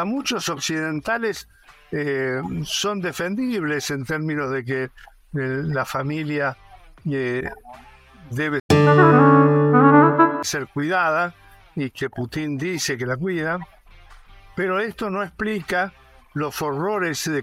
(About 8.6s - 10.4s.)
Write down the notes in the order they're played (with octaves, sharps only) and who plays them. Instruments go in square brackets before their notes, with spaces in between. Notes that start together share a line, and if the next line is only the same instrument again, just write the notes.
[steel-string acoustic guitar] D3
[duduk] D4
F#4
E4
B3
C#4
B3
C#4
D4
E4
E4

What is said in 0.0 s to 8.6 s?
muchos occidentales son defendibles en términos de que la familia debe